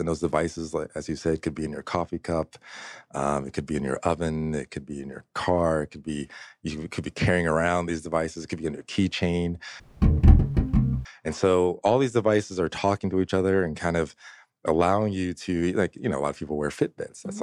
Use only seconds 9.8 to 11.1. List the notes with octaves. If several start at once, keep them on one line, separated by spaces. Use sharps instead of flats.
D#2 D3
D#1 D4
C#3
C4
C2 A#3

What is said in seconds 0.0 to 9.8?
And those devices, like, as you said, could be in your coffee cup, um, it could be in your oven, it could be in your car, it could be you could be carrying around these devices, it could be in your keychain.